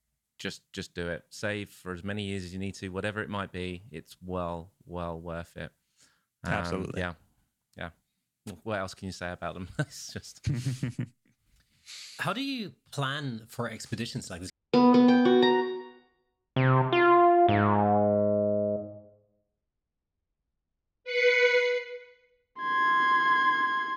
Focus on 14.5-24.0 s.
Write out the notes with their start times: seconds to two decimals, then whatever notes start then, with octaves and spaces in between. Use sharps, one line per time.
14.73 B3
14.94 B3
15.08 G5
15.25 F#4
15.42 A#5
16.56 C3
16.93 F4
17.48 G#2
21.04 B4 C7 C#7
22.59 C6 G#6